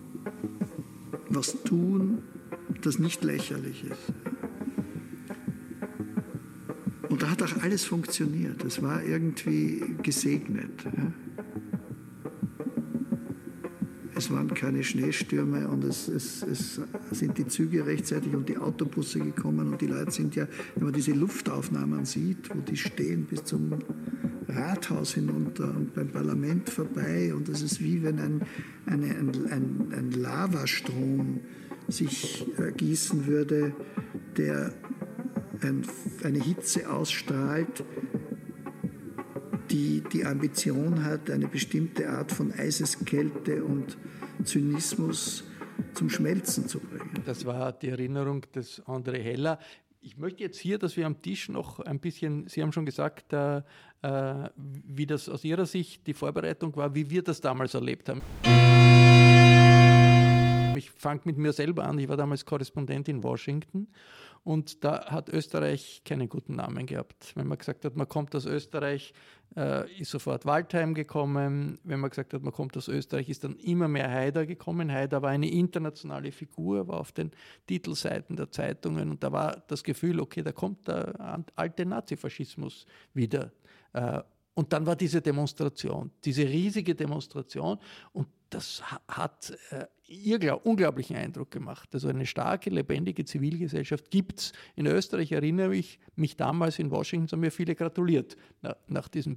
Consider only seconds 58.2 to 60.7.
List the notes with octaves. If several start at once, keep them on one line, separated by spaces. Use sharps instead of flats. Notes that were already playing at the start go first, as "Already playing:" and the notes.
B2 F4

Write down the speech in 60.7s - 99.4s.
Ich fange mit mir selber an. Ich war damals Korrespondent in Washington und da hat Österreich keinen guten Namen gehabt. Wenn man gesagt hat, man kommt aus Österreich, äh, ist sofort Waldheim gekommen. Wenn man gesagt hat, man kommt aus Österreich, ist dann immer mehr Haider gekommen. Haider war eine internationale Figur, war auf den Titelseiten der Zeitungen und da war das Gefühl, okay, da kommt der alte Nazifaschismus wieder. Und dann war diese Demonstration, diese riesige Demonstration und das hat äh, unglaublichen Eindruck gemacht. Also eine starke, lebendige Zivilgesellschaft gibt es. In Österreich erinnere ich mich damals in Washington, haben mir viele gratuliert na, nach diesen